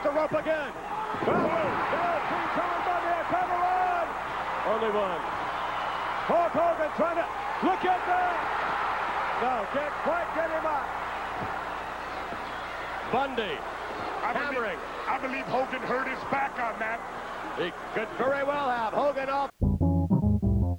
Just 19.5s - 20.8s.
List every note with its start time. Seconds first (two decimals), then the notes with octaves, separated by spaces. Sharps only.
19.61 G1 E2 C#3 G3
19.80 F2 E3 C#4
20.10 C3 D#3 F#3 G3
20.22 D#2 G#2 G#3
20.42 C2 F2 A2 G3
20.61 F2